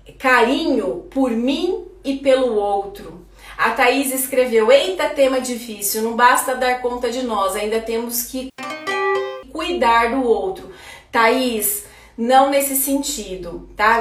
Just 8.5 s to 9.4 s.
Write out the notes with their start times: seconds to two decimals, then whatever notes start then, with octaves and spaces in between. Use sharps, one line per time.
8.58 C4 D4
8.70 D#4
8.87 G4 G5 G#5
9.15 C5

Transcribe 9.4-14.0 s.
cuidar do outro. Thaís, não nesse sentido, tá?